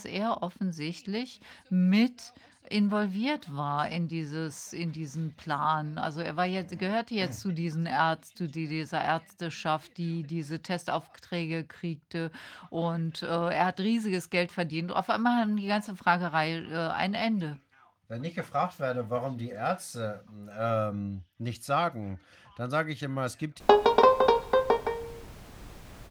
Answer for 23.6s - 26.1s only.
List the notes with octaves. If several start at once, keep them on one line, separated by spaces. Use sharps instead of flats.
G#4
A#4
A#4
C5
C5
A#4
C5
A#4
A#4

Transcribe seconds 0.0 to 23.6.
er offensichtlich mit involviert war in dieses in diesen Plan. Also er war jetzt gehörte jetzt zu diesen Ärzten, zu dieser Ärzteschaft, die diese Testaufträge kriegte und äh, er hat riesiges Geld verdient. Auf einmal hat die ganze Fragerei äh, ein Ende. Wenn ich gefragt werde, warum die Ärzte ähm, nichts sagen, dann sage ich immer, es gibt